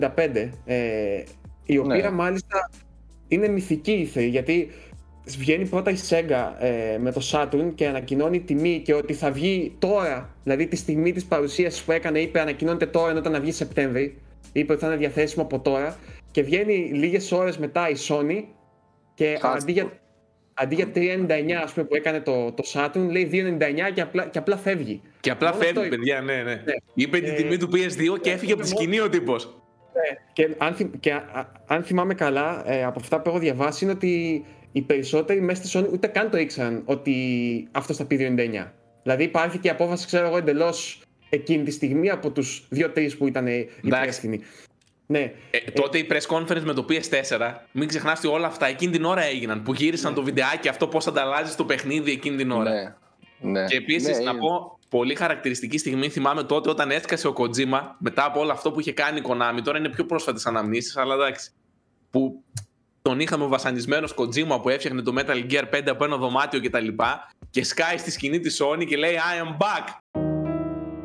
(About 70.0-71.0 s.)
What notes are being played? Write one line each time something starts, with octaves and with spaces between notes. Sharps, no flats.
D#2 D#3 F#3 D#4
E4